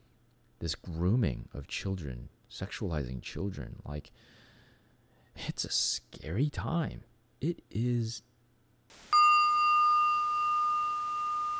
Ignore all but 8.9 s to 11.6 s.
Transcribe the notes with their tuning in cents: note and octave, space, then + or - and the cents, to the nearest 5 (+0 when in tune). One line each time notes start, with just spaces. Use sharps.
D#6 -40